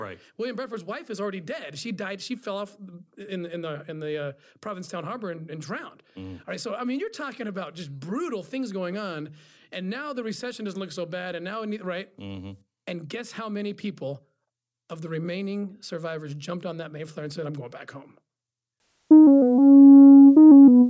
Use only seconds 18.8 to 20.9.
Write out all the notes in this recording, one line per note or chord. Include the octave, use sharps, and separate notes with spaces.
D#4
C#4
B3
C#4
D#4
C#4
B3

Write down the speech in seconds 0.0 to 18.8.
Right. William Bradford's wife is already dead. She died. She fell off in in the in the uh, Provincetown Harbor and, and drowned. Mm. All right. So I mean, you're talking about just brutal things going on, and now the recession doesn't look so bad, and now right. Mm-hmm. And guess how many people of the remaining survivors jumped on that Mayflower and said, "I'm going back home."